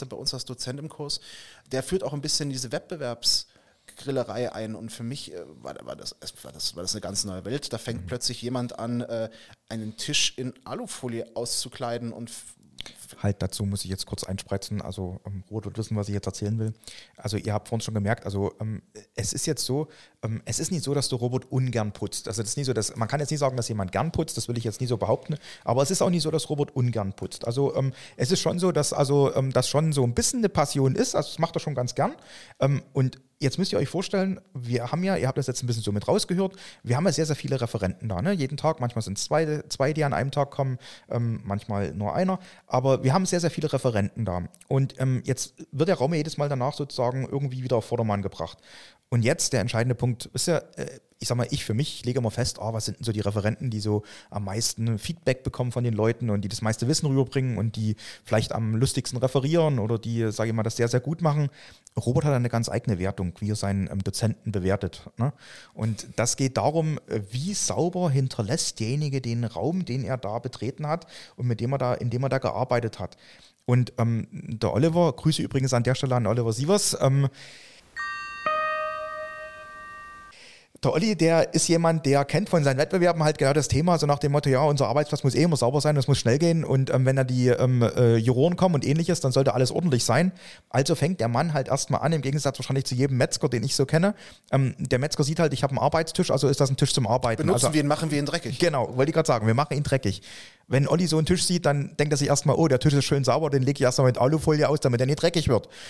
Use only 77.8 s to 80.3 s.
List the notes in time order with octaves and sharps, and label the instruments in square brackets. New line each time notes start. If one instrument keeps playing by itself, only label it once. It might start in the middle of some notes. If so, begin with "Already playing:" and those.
[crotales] D6 G6 A#6
[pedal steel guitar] D#5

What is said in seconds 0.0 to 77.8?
bei uns als Dozent im Kurs. Der führt auch ein bisschen diese Wettbewerbs- Grillerei ein und für mich äh, war, war, das, war, das, war das eine ganz neue Welt. Da fängt mhm. plötzlich jemand an, äh, einen Tisch in Alufolie auszukleiden und Halt dazu muss ich jetzt kurz einspreizen. Also ähm, Rot wird wissen, was ich jetzt erzählen will. Also ihr habt vorhin schon gemerkt, also ähm, es ist jetzt so, ähm, es ist nicht so, dass der Robot ungern putzt. Also das ist nie so, dass man kann jetzt nicht sagen, dass jemand gern putzt, das will ich jetzt nie so behaupten, aber es ist auch nicht so, dass Robot ungern putzt. Also ähm, es ist schon so, dass also ähm, das schon so ein bisschen eine Passion ist, also das macht er schon ganz gern. Ähm, und Jetzt müsst ihr euch vorstellen, wir haben ja, ihr habt das jetzt ein bisschen so mit rausgehört, wir haben ja sehr, sehr viele Referenten da, ne? jeden Tag, manchmal sind es zwei, zwei, die an einem Tag kommen, ähm, manchmal nur einer, aber wir haben sehr, sehr viele Referenten da. Und ähm, jetzt wird der Raum jedes Mal danach sozusagen irgendwie wieder auf Vordermann gebracht. Und jetzt der entscheidende Punkt ist ja, äh, ich sag mal, ich für mich lege immer fest, oh, was sind denn so die Referenten, die so am meisten Feedback bekommen von den Leuten und die das meiste Wissen rüberbringen und die vielleicht am lustigsten referieren oder die, sage ich mal, das sehr, sehr gut machen. Robert hat eine ganz eigene Wertung, wie er seinen ähm, Dozenten bewertet. Ne? Und das geht darum, äh, wie sauber hinterlässt derjenige den Raum, den er da betreten hat und mit dem er da, in dem er da gearbeitet hat. Und ähm, der Oliver, Grüße übrigens an der Stelle an Oliver Sievers, ähm,